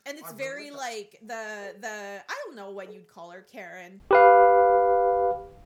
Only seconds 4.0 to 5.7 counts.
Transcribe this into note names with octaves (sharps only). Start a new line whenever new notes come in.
G4 B4 F5